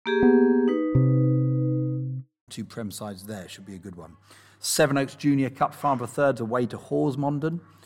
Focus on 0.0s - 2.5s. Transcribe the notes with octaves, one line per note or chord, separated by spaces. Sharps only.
A#3 G4 G#4
B3
D#4 B4
C3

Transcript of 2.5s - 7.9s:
Two Prem sides there, should be a good one. Seven Oaks Junior Cup, Farnborough Thirds away to Horsmonden.